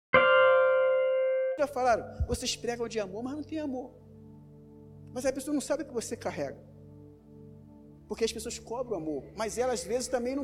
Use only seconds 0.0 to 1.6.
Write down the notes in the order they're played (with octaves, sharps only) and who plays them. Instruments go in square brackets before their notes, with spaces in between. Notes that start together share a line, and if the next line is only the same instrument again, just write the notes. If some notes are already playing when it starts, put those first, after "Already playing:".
[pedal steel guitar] C5 D5 F5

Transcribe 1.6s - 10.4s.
já falaram, vocês pregam de amor, mas não tem amor. Mas a pessoa não sabe o que você carrega. Porque as pessoas cobram amor, mas elas às vezes também não